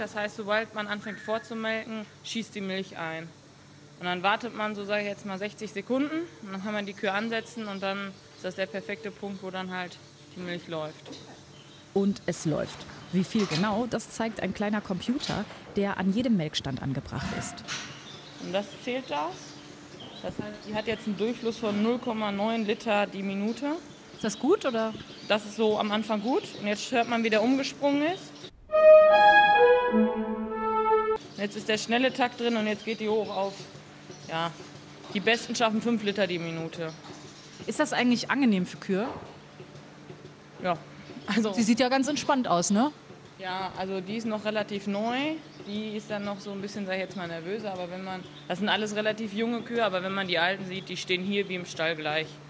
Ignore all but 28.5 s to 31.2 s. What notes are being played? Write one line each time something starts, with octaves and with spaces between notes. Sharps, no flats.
D#5
G#5
B4
A3
A4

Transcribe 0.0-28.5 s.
Das heißt, sobald man anfängt vorzumelken, schießt die Milch ein. Und dann wartet man, so sage ich jetzt mal, 60 Sekunden. Und dann kann man die Kühe ansetzen und dann ist das der perfekte Punkt, wo dann halt die Milch läuft. Und es läuft. Wie viel genau, das zeigt ein kleiner Computer, der an jedem Melkstand angebracht ist. Und das zählt das. Das heißt, die hat jetzt einen Durchfluss von 0,9 Liter die Minute. Ist das gut oder? Das ist so am Anfang gut. Und jetzt hört man, wie der umgesprungen ist.